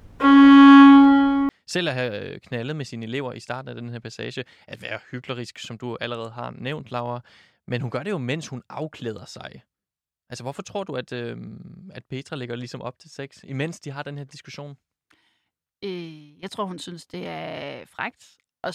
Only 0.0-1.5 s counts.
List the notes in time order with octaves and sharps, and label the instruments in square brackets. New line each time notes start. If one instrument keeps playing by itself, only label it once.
[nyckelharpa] C#4